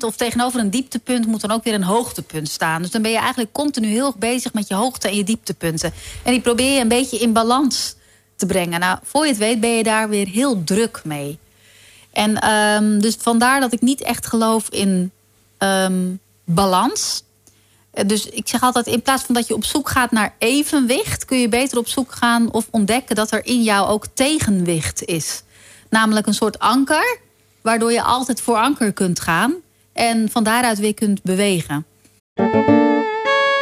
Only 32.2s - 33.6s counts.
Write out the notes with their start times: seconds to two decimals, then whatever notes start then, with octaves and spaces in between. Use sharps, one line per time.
32.39 G3 A#3 A4
32.53 A3 C#4
32.68 A#3 D4
33.26 C#5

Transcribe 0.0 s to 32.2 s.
of tegenover een dieptepunt moet dan ook weer een hoogtepunt staan. Dus dan ben je eigenlijk continu heel erg bezig met je hoogte- en je dieptepunten. En die probeer je een beetje in balans te brengen. Nou, voor je het weet ben je daar weer heel druk mee. En um, dus vandaar dat ik niet echt geloof in um, balans... Eh, dus ik zeg altijd, in plaats van dat je op zoek gaat naar evenwicht... kun je beter op zoek gaan of ontdekken dat er in jou ook tegenwicht is. Namelijk een soort anker, waardoor je altijd voor anker kunt gaan... en van daaruit weer kunt bewegen.